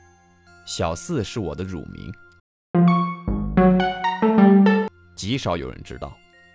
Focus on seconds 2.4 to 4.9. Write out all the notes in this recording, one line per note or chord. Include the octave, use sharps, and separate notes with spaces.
F3
C#6
G#1
F#3
F#5
A#5
A3
G3
A4